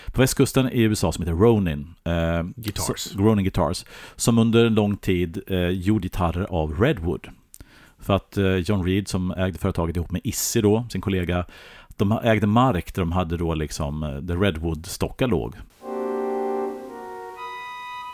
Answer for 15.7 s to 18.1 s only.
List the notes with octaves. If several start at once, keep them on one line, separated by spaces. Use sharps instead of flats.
A#3 C4 D4 F#4 G4 C5
F#4 A#4
B5 D#6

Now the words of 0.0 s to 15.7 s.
på västkusten i USA som heter Ronin. Eh, Guitars. Så, Ronin Guitars. Som under en lång tid eh, gjorde gitarrer av Redwood. För att eh, John Reed som ägde företaget ihop med Issi då, sin kollega, de ägde mark där de hade då liksom, eh, där Redwood-stockar låg.